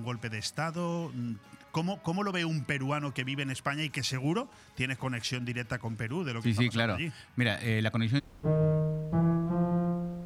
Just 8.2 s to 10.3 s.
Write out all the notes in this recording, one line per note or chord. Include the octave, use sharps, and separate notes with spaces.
D#3
E3
F3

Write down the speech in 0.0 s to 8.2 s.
golpe de Estado. ¿Cómo, ¿Cómo lo ve un peruano que vive en España y que seguro tienes conexión directa con Perú de lo que Sí, está sí, claro. allí? Mira, eh, la conexión